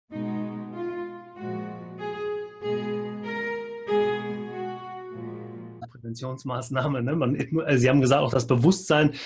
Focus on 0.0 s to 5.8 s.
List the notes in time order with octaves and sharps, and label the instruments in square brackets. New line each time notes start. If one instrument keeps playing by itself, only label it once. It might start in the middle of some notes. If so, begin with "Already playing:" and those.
[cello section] B2 G#3 D#4
F4
A#2 F3 G#3 F#4
G#4
B2 G#3 G#4
A#4
B2 G#3 G#4
F#4
A#2 F3 G#3